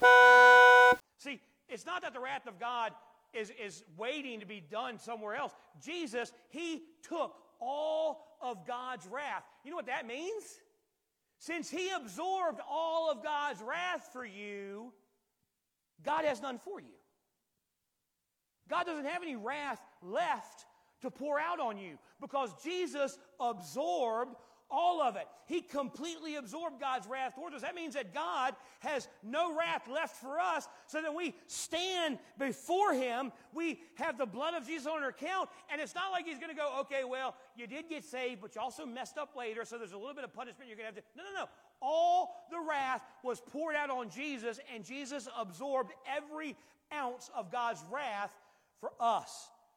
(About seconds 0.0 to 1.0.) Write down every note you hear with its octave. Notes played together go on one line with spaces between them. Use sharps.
B4 F#5